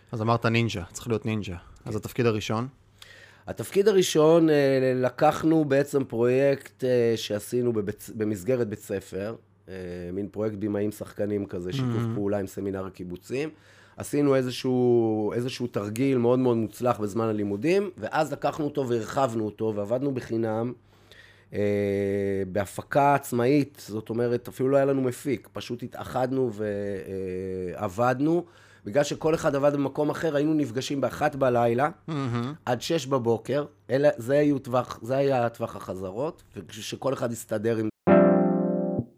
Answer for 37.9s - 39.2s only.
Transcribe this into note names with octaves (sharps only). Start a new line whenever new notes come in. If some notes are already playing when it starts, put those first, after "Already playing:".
F3 G3 C4 D4 E5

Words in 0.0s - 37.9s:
אז אמרת נינג'ה, צריך להיות נינג'ה. כן. אז התפקיד הראשון? התפקיד הראשון, אה, לקחנו בעצם פרויקט אה, שעשינו בבית, במסגרת בית ספר, אה, מין פרויקט בימאים שחקנים כזה, שיתוף mm-hmm. פעולה עם סמינר הקיבוצים. עשינו איזשהו, איזשהו תרגיל מאוד מאוד מוצלח בזמן הלימודים, ואז לקחנו אותו והרחבנו אותו, ועבדנו בחינם. אה, בהפקה עצמאית, זאת אומרת, אפילו לא היה לנו מפיק, פשוט התאחדנו ועבדנו. בגלל שכל אחד עבד במקום אחר, היינו נפגשים באחת בלילה, mm-hmm. עד שש בבוקר, אלה, זה, היו טווח, זה היה טווח החזרות, ושכל אחד יסתדר עם